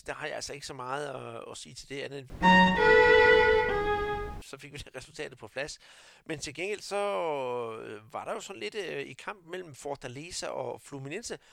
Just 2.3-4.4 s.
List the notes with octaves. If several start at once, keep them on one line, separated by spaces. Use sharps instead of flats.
F#3 A#5
A4 B4
G#4